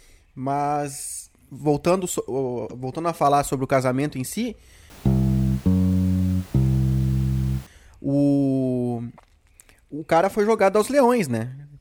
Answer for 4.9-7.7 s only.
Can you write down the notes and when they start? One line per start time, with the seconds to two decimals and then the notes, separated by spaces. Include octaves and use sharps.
5.05 C2
5.66 F#2
6.54 C2